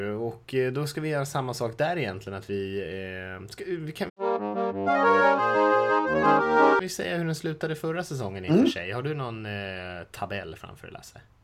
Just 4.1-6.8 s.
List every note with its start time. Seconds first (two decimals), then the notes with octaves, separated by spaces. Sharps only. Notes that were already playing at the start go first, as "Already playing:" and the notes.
4.19 G3 A#3
4.36 G#2
4.53 G3 A#3
4.70 G2
4.86 G3 C#4 F5
4.94 D#5
5.03 G2 A#4 C#5
5.21 G3 C#4
5.37 A#2 G#4 C5
5.54 G#3 D#4
5.72 A#2
5.88 G#3 D#4
6.05 D#2 C5
6.14 C#5
6.22 D#3 G#3 C#4 G#4 C5
6.39 D#2 G4 A#4
6.56 D#3 G#3 C#4